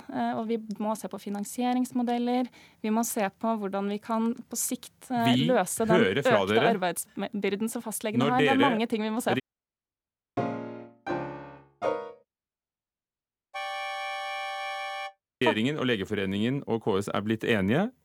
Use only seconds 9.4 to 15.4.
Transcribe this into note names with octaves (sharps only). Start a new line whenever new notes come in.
A#2 F3 G#3 C#4 F4
C#2 F3 D4 G5
A#4 B4 C#5 D#5 F5
D5 G5 C#6